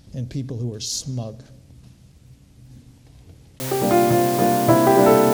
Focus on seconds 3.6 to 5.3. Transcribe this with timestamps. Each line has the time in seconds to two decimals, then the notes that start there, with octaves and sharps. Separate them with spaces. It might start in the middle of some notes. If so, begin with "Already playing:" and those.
Already playing: C3
3.71 G4
3.81 G3 A#3 D4
3.91 F4
4.10 C3 F4
4.38 G3 A#3 D4 F4
4.68 C3 E4
4.87 G4
4.96 G3 A#3 D4
5.06 A4